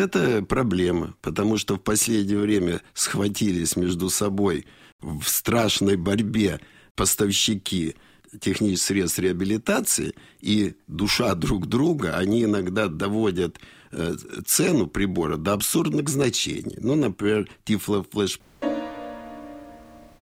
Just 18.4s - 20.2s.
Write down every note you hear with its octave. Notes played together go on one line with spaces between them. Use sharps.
A#3 D4 D#4 B4 C#5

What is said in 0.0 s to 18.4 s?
это проблема, потому что в последнее время схватились между собой в страшной борьбе поставщики технических средств реабилитации и душа друг друга, они иногда доводят э, цену прибора до абсурдных значений. Ну, например, Flash